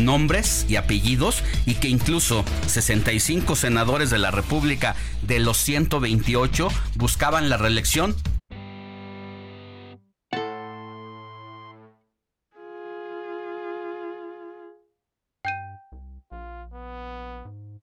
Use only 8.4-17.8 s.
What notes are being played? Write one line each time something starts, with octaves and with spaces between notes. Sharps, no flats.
G2 G3 B3 G4
A2 A4 F#5 A5 C6
F4 G#4
G2 G5 G6 D#7
C2
A#1 F4
B3
G#2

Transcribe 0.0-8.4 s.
nombres y apellidos y que incluso 65 senadores de la República de los 128 buscaban la reelección.